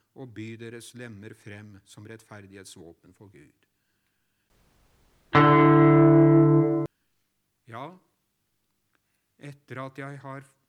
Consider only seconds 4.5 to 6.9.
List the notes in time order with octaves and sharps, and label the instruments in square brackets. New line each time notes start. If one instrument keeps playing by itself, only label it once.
[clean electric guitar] D3 [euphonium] E4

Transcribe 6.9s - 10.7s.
Ja, etter at jeg har